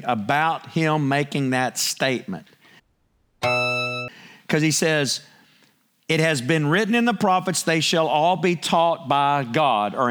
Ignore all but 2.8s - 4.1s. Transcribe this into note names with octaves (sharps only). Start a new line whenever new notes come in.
B2 E6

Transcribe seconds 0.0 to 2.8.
about him making that statement.